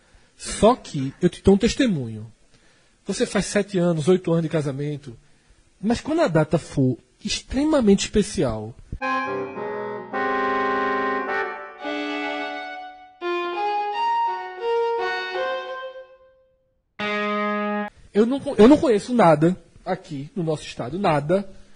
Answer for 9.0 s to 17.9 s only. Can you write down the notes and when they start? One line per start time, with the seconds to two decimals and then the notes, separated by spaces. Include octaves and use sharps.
9.01 C4 G5 G#5
9.26 G2 C3 C#4
9.54 B2 F#3 G#3
10.13 G#3 C4 C#4 F#4 G4
11.27 F#4 G4 A4 D5
11.81 D4 G#4 E5 F#5
13.21 F4
13.54 G#4
13.93 A#5
14.27 F#4
14.58 A#4
14.99 F#4
15.36 C5
17.00 G#3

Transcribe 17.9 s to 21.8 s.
eu não, eu não conheço nada aqui no nosso estado, nada